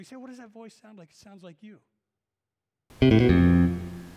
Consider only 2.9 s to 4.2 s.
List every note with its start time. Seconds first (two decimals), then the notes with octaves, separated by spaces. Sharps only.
3.02 C3
3.11 A2
3.20 B2
3.29 F2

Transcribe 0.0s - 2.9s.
We say, what does that voice sound like? It sounds like you.